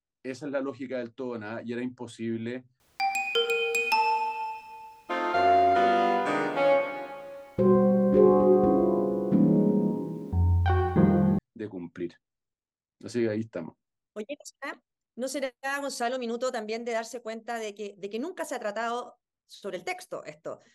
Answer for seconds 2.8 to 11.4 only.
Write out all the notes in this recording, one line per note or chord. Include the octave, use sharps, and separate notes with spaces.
G5
D#7
A#4
D#7
D#7
A5
A3 C4 D#4 F4
F#2 F5
F#3 G3 B3 F4
C3 D#3 G#3 D4
F3 C#4
B2 G3 F#4 G4 C5
D4 F#4 G#4 C5
F#4
C#4 E4 F4 B4
E3 G3 G#3 A#3 C#4 D#4
F2
F#4 F#5 G5
A2 D#3 F3 G3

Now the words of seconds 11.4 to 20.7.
de cumplir. Así que ahí estamos. Oye, ¿no será, Gonzalo, minuto también de darse cuenta de que, de que nunca se ha tratado sobre el texto esto,